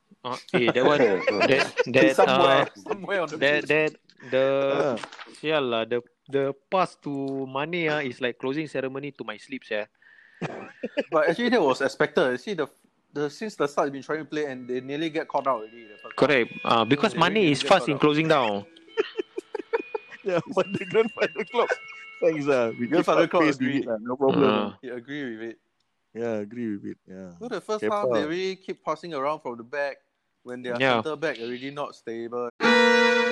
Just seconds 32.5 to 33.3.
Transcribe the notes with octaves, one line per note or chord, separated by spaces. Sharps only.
A#3 B4